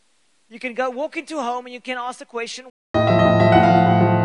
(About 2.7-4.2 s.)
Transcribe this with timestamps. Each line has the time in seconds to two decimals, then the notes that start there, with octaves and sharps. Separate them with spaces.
2.94 A2 D#5
3.07 F3 E5
3.19 D#5
3.25 A2
3.40 F3 E5
3.52 A2 F#5
3.63 F5
3.70 F3
3.87 A2
4.01 F3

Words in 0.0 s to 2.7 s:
You can go walk into a home and you can ask the question,